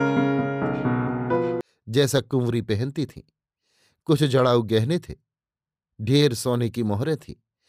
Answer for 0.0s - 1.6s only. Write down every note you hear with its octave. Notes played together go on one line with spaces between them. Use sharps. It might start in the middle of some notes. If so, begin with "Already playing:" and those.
Already playing: C#3 G#3 A#4
C#3
C#3
B1
B2
B2
F3 B4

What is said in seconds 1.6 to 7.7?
जैसा कुंवरी पहनती थी। कुछ जड़ाऊ गहने थे, ढेर सोने की मोहरें थी,